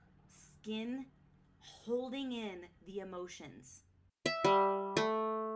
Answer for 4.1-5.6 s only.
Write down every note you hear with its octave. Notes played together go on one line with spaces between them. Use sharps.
E5
G3
A3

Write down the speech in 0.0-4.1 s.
skin holding in the emotions.